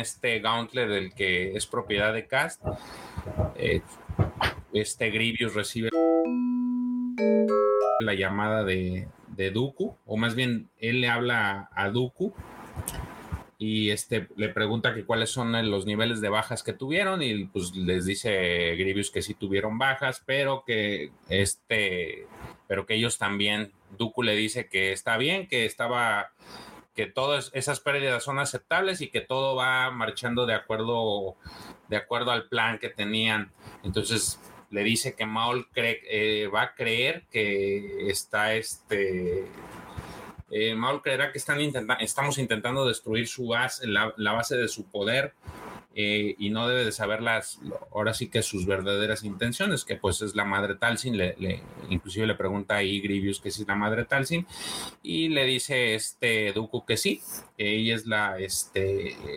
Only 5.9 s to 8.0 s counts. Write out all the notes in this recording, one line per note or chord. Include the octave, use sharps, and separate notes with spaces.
E4 B4 E5 G5
B3
A3 G#4 A#4 D5
G#4 C5 C#6 E6
D#5 E5 F#5 D#6 E6